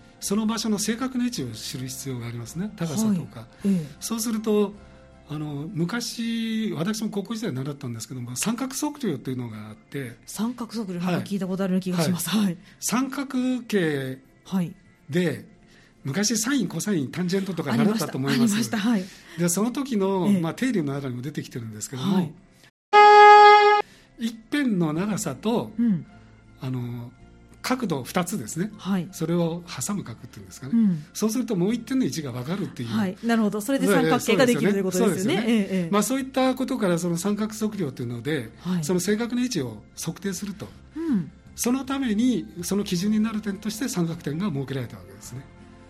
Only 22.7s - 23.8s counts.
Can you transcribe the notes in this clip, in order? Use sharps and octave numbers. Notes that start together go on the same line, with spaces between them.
G#4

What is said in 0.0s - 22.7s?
その場所の正確な位置を知る必要がありますね。高さとか、はい。え、そうするとあの昔、私も高校時代習ったんですけども三角測量というのがあって三角測量、なんか聞いたことある気がします、はい、三角形で、昔サインコサインタンジェントとか習ったと思います。はい、でその時の、まあ、定理の中にも出てきてるんですけども、はい、